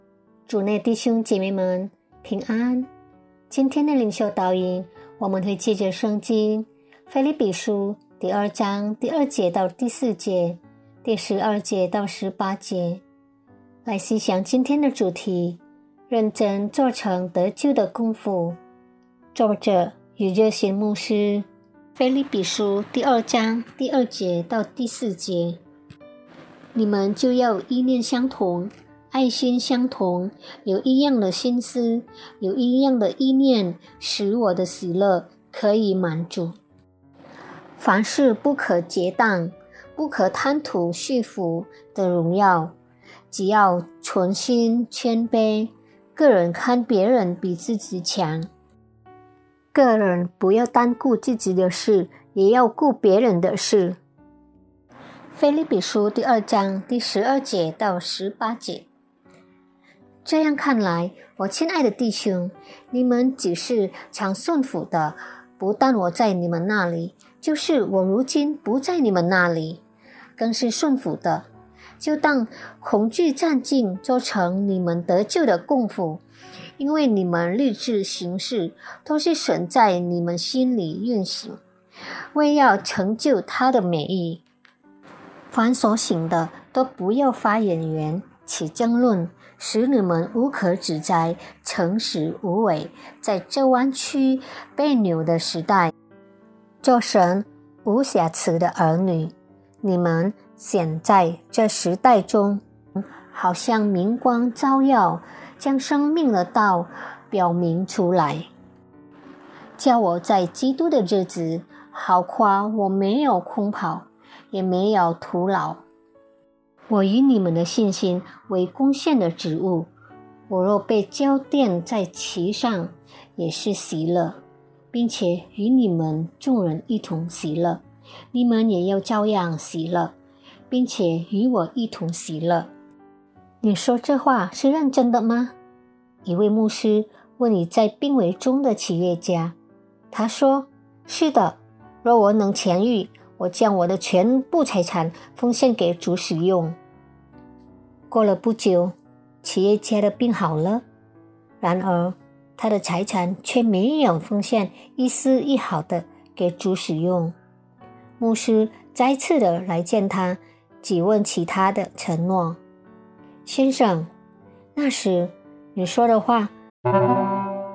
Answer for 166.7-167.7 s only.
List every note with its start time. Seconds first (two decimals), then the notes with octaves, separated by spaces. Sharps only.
166.85 B2
166.92 G3
167.00 B2
167.07 B3
167.15 G3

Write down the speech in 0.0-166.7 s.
主内弟兄姐妹们平安。今天的领袖导引，我们会借着圣经《菲利比书》第二章第二节到第四节，第十二节到十八节，来细想今天的主题：认真做成得救的功夫。作者与热心牧师。菲利比书第二章第二节到第四节，你们就要意念相同，爱心相同，有一样的心思，有一样的意念，使我的喜乐可以满足。凡事不可结当，不可贪图虚浮的荣耀，只要存心谦卑，个人看别人比自己强。个人不要单顾自己的事，也要顾别人的事。菲利比书第二章第十二节到十八节。这样看来，我亲爱的弟兄，你们只是常顺服的，不但我在你们那里，就是我如今不在你们那里，更是顺服的。就当恐惧战尽，做成你们得救的功夫。因为你们立志行事，都是神在你们心里运行，为要成就他的美意。凡所行的，都不要发言言起争论，使你们无可指摘，诚实无伪。在这弯曲被扭的时代，做神无瑕疵的儿女，你们显在这时代中，好像明光照耀。将生命的道表明出来，叫我在基督的日子好夸我没有空跑，也没有徒劳。我以你们的信心为贡献的职物，我若被浇奠在其上，也是喜乐，并且与你们众人一同喜乐。你们也要照样喜乐，并且与我一同喜乐。你说这话是认真的吗？一位牧师问你在病危中的企业家，他说：“是的，若我能痊愈，我将我的全部财产奉献给主使用。”过了不久，企业家的病好了，然而他的财产却没有奉献一丝一毫的给主使用。牧师再次的来见他，几问其他的承诺。先生，那时你说的话